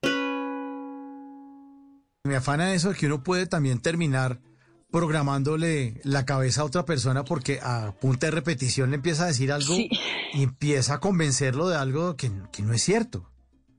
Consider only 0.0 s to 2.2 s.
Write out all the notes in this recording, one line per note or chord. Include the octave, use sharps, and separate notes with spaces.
C#4 B4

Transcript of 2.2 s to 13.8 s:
me afana eso de que uno puede también terminar programándole la cabeza a otra persona porque a punta de repetición le empieza a decir algo Sí. y empieza a convencerlo de algo que, que no es cierto.